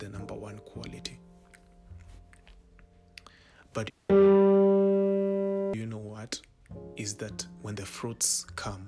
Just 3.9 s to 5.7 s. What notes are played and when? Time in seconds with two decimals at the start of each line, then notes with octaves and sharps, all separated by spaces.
4.10 G3